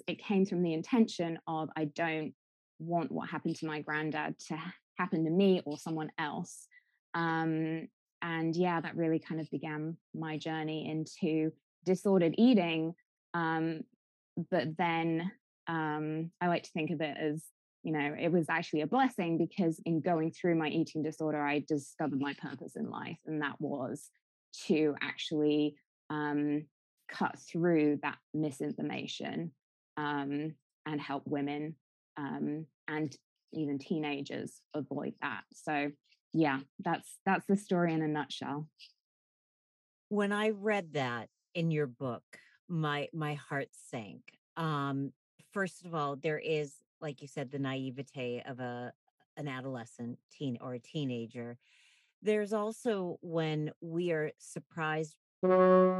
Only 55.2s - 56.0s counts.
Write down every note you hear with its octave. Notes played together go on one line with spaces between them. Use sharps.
F#3